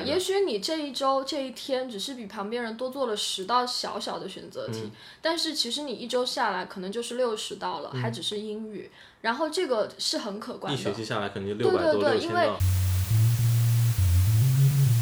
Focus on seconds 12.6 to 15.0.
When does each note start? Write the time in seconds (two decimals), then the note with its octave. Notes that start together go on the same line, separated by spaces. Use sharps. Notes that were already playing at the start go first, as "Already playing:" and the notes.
Already playing: F#2
13.11 A2
13.24 A#2
13.39 A#2
13.98 F#2
14.07 F2
14.17 F#2
14.27 A2
14.42 C3
14.57 C#3
14.71 C#3
14.86 A#2